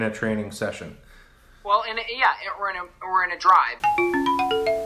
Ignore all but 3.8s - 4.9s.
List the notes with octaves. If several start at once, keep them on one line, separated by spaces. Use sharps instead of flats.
G#5
F4
C#4
B5
F#5
A4
E5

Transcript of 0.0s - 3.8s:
a training session. Well, in a, yeah, or in a or in a drive,